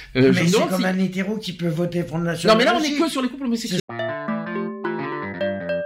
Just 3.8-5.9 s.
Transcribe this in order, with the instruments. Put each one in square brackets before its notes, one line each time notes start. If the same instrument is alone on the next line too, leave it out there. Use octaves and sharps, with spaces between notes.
[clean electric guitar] A#2
[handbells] E5
[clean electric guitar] D3
[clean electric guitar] E3 [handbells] A3
[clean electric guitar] F3
[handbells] G4
[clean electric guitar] E3 [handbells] F4
[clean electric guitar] C#3
D3
[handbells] F4
[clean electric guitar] G2
F2
[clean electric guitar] G2 [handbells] D5
[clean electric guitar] F2
[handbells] D5